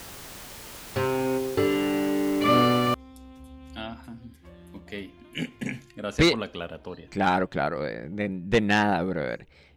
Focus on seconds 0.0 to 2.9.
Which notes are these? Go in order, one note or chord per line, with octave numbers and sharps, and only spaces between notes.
C3
D3 G3
B2 D5